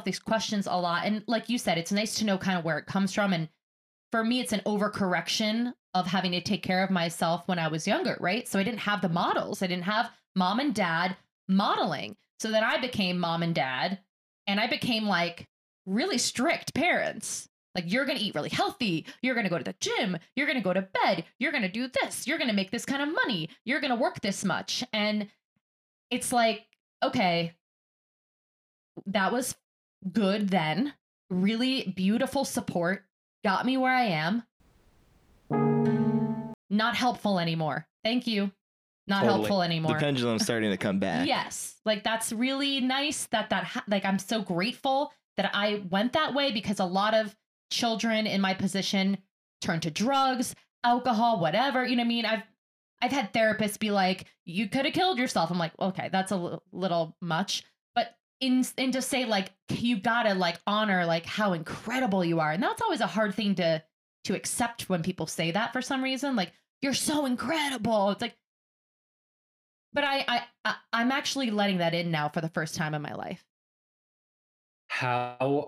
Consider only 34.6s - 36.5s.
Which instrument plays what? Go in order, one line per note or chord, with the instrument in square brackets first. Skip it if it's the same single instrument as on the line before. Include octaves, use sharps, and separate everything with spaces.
[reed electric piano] D3 A#3 G#4
[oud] A3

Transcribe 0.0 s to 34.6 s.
these questions a lot. And like you said, it's nice to know kind of where it comes from. And for me, it's an overcorrection of having to take care of myself when I was younger, right? So I didn't have the models. I didn't have mom and dad modeling. So then I became mom and dad, and I became like really strict parents. Like, you're going to eat really healthy. You're going to go to the gym. You're going to go to bed. You're going to do this. You're going to make this kind of money. You're going to work this much. And it's like, okay, that was good then. Really beautiful support. Got me where I am.